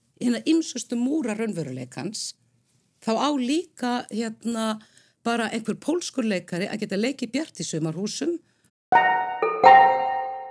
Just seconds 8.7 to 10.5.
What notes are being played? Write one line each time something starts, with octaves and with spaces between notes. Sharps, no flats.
F#5 A#5
A4
C5 F#5 G5 A#5 C6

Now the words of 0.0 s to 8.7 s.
hérna ymsustu múra raunveruleikans þá á líka hérna bara einhver pólskur leikari að geta leikið bjart í sumarhúsum